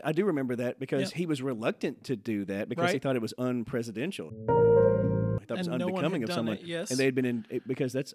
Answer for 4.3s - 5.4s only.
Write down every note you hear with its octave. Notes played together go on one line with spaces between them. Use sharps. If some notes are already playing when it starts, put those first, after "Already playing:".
Already playing: A2
A1 A#4
G3 C5
A1